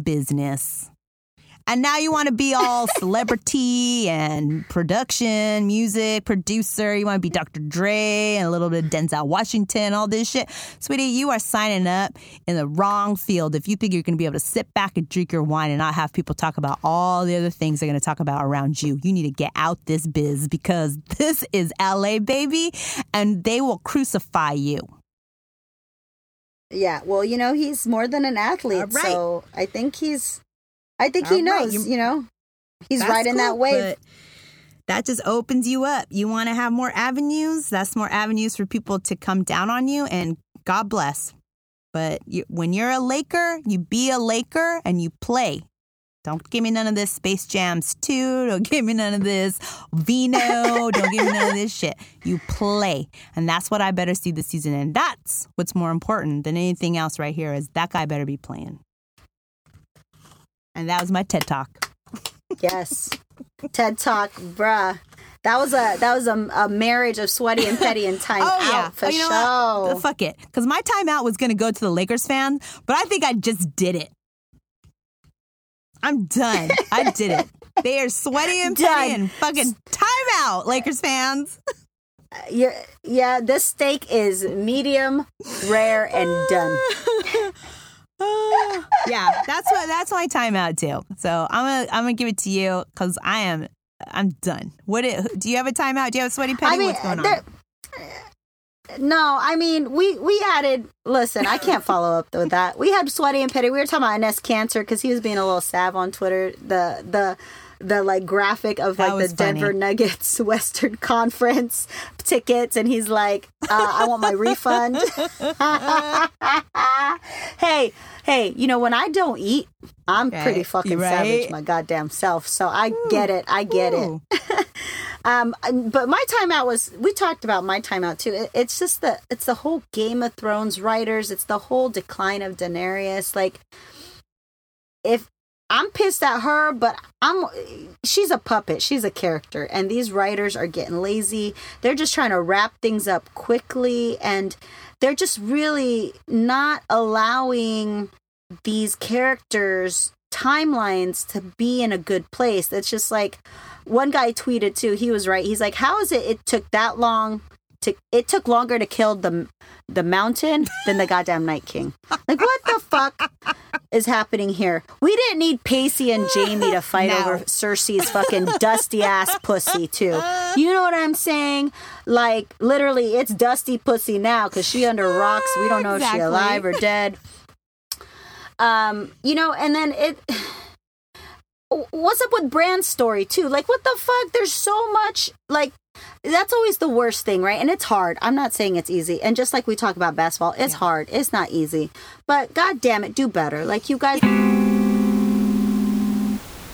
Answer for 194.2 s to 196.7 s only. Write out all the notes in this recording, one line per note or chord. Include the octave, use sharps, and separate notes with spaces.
G#3 B3 C4 F#4 G4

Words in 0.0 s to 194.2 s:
business. And now you want to be all celebrity and production, music, producer. You want to be Dr. Dre and a little bit of Denzel Washington, all this shit. Sweetie, you are signing up in the wrong field if you think you're going to be able to sit back and drink your wine and not have people talk about all the other things they're going to talk about around you. You need to get out this biz because this is LA, baby, and they will crucify you. Yeah, well, you know, he's more than an athlete, All right. so I think he's. I think he oh, right, knows. you- You, know, he's riding that cool, wave. but That just opens you up. You want to have more avenues? That's more avenues for people to come down on you, and God bless. But you, when you're a Laker, you be a Laker and you play. Don't give me none of this Space Jams 2. Don't give me none of this Vino. Don't give me none of this shit. You play. And that's what I better see this season. And that's what's more important than anything else right here is that guy better be playing. And that was my TED Talk. Yes, TED Talk, bruh. That was a that was a, a marriage of sweaty and petty and oh, time Oh yeah, for Oh, you know sure. Uh, fuck it, because my timeout was gonna go to the Lakers fans, but I think I just did it. I'm done. I did it. They are sweaty and petty Done. and fucking timeout, Lakers fans. Uh, yeah, yeah. This steak is medium, rare, and done. Yeah, that's what that's my timeout too. So I'm gonna I'm gonna give it to you because I am I'm done. What it, do you have a timeout? Do you have a sweaty petty? I mean, What's going on? no, I mean we we added. Listen, I can't follow up with that. We had sweaty and petty. We were talking about Enes Kanter because he was being a little sav on Twitter. The the the like graphic of like the Denver. Nuggets Western Conference tickets, and he's like, uh, "I want my refund." hey, hey, you know when I don't eat, I'm pretty fucking right? savage my goddamn self. So I get it. I get it. Um, but my timeout was we talked about my timeout too. It, it's just the it's the whole Game of Thrones writers. It's the whole decline of Daenerys. Like, if I'm pissed at her, but I'm she's a puppet. She's a character and these writers are getting lazy. They're just trying to wrap things up quickly and they're just really not allowing these characters timelines to be in a good place. It's just like one guy tweeted too. He was right. He's like, "How is it it took that long to it took longer to kill the the mountain than the goddamn Night King. Like what the fuck is happening here? We didn't need Pacey and Jaime to fight No. over Cersei's fucking dusty ass pussy too. You know what I'm saying? Like literally, it's dusty pussy now because she under rocks. We don't know if Exactly. she alive or dead. Um, you know, and then it. What's up with Bran's story too? Like, what the fuck? There's so much like that's always the worst thing, right? And it's hard. I'm not saying it's easy. And just like we talk about basketball, it's hard. It's not easy. But god damn it, do better. Like you guys